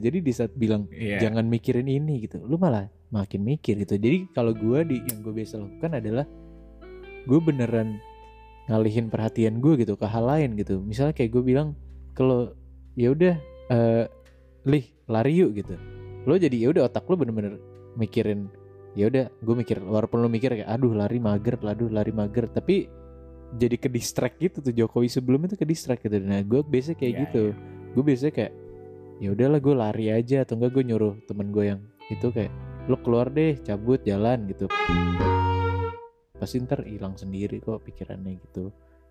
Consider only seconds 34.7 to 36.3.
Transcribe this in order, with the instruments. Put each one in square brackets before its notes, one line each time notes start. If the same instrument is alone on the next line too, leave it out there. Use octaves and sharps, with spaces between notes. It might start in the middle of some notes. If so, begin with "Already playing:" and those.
Already playing: [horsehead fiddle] G#4
[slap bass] F2
[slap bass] F#2 [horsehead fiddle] A#4